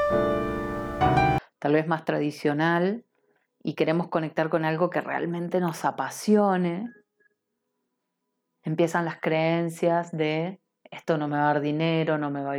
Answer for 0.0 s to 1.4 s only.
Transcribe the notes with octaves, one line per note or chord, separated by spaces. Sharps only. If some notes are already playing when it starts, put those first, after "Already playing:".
Already playing: D5
C2 A#2 A3 D4
D2 C3 D#3 G3 F#5
G5